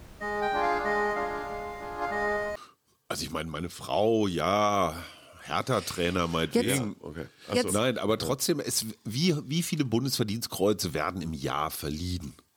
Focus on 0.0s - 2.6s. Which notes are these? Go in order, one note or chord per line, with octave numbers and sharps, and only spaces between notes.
G#3 D#5
G5
D4 F4 G#4
F5
G#3 D#5
D4 F4 G#4 F5
G#3
D4 F4 G#4
F5
G#3 D#5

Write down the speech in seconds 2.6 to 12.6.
Also ich meine, meine Frau, ja, Hertha-Trainer meinetwegen. Okay. So. Nein, aber trotzdem, es, wie, wie viele Bundesverdienstkreuze werden im Jahr verliehen?